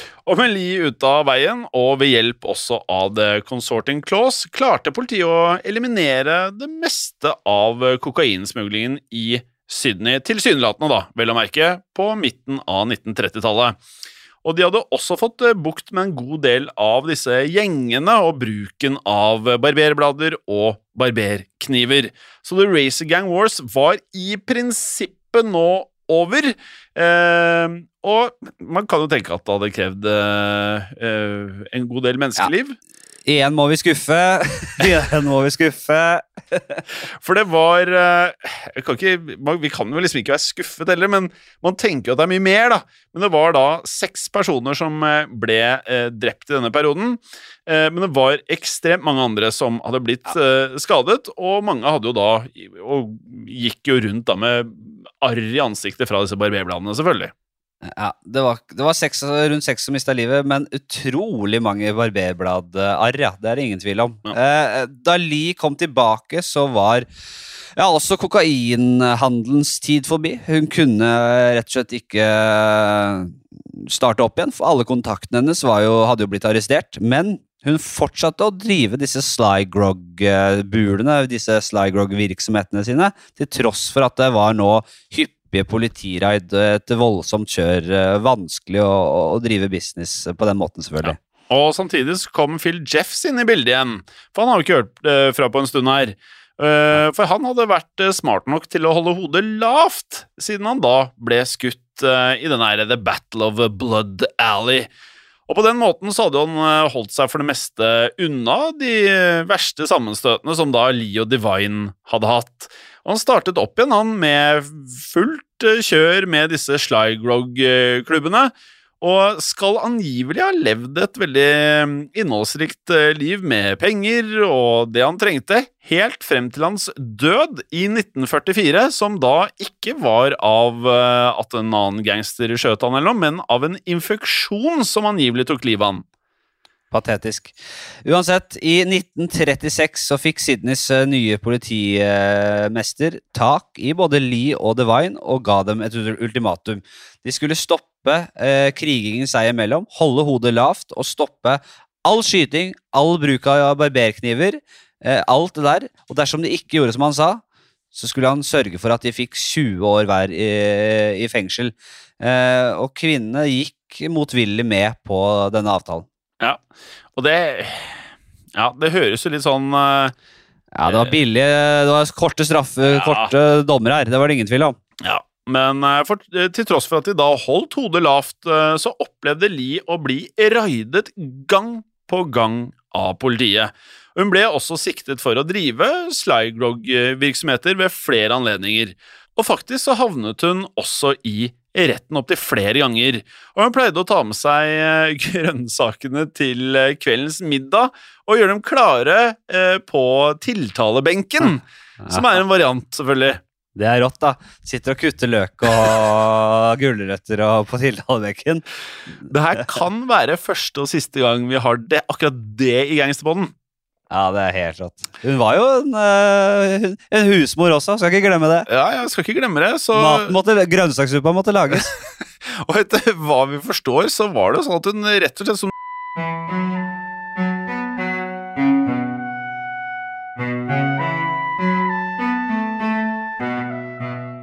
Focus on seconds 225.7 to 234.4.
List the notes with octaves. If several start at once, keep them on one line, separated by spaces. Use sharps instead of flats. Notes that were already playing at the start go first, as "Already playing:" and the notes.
Already playing: B5
E3
F#3
A5
F#3
B3
F#3 F#5
C#3
B2
F#5
B2
C#3 F#5
E3 B5
F#3 B5
A5
B3
A3
A3
B2 F#5
E5
B2 E5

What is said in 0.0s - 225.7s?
Og med Li ute av veien, og ved hjelp også av The Consorting Clause, klarte politiet å eliminere det meste av kokainsmuglingen i Sydney, tilsynelatende, da, vel å merke, på midten av 1930-tallet. Og de hadde også fått eh, bukt med en god del av disse gjengene og bruken av barberblader og barberkniver. Så The Racer Gang Wars var i prinsippet nå over. Eh, og man kan jo tenke at det hadde krevd eh, eh, en god del menneskeliv. Igjen må vi skuffe. Igjen må vi skuffe. For det var eh, kan ikke, Vi kan jo liksom ikke være skuffet heller, men man tenker jo at det er mye mer, da. Men det var da seks personer som eh, ble eh, drept i denne perioden. Men det var ekstremt mange andre som hadde blitt skadet, og mange hadde jo da Og gikk jo rundt da med arr i ansiktet fra disse barberbladene, selvfølgelig. Ja, Det var, det var seks, rundt seks som mista livet, men utrolig mange barberbladarr. Ja, det er det ingen tvil om. Eh, da Lee kom tilbake, så var ja, også kokainhandelens tid forbi. Hun kunne rett og slett ikke starte opp igjen, for alle kontaktene hennes var jo, hadde jo blitt arrestert. Men hun fortsatte å drive disse Slygrog-bulene, disse Slygrog-virksomhetene sine, til tross for at det var nå hyppige politiraid, et voldsomt kjør, eh, vanskelig å, å drive business på den måten, selvfølgelig. Og samtidig kom Phil Jeffs inn i bildet igjen, for han har jo ikke hørt eh, fra på en stund her. Eh, for han hadde vært smart nok til å holde hodet lavt, siden han da ble skutt i den her Battle of Blood Alley. Og på den måten så hadde han eh, holdt seg for det meste unna de eh, verste sammenstøtene som da Lee og Divine hadde hatt. Og han startet opp igjen, han, med fullt eh, kjør med disse Slygrog-klubbene. Og skal angivelig ha levd et veldig mm, innholdsrikt eh, liv med penger og det han trengte, helt frem til hans død i 1944, som da ikke var av eh, at en annen gangster skjøt han eller noe, men av en infeksjon som angivelig tok livet av han. Patetisk. Uansett, i 1936 så fikk Sydneys eh, nye politimester tak i både Lee og Devine og ga dem et ultimatum. De skulle stoppe eh, krigingen seg imellom, holde hodet lavt og stoppe all skyting, all bruk av barberkniver, eh, alt det der. Og dersom de ikke gjorde som han sa, så skulle han sørge for at de fikk 20 år hver i, i fengsel. Eh, og kvinnene gikk motvillig med på denne avtalen. Ja, og det Ja, det høres jo litt sånn eh, Ja, det var billige Det var korte straffer, Ja. korte dommer her. Det var det ingen tvil om. Ja, men eh, for, eh, til tross for at de da holdt hodet lavt, eh, så opplevde Lee å bli raidet gang på gang av politiet. Hun ble også siktet for å drive Slygrog-virksomheter ved flere anledninger. Og faktisk så havnet hun også i retten opptil flere ganger. Og hun pleide å ta med seg grønnsakene til kveldens middag og gjøre dem klare på tiltalebenken. Som er en variant, selvfølgelig. Det er rått, da. Sitter og kutter løk og gulrøtter og på tiltalebenken. Det her kan være første og siste gang vi har det, akkurat det i Gangsterbånden. Ja, det er helt rått. Hun var jo en, eh, en husmor også, skal ikke glemme det. Ja, jeg skal ikke glemme det. Så, måtte, Grønnsakssuppa måtte lages. og etter hva vi forstår, så var det sånn at hun rett og slett, som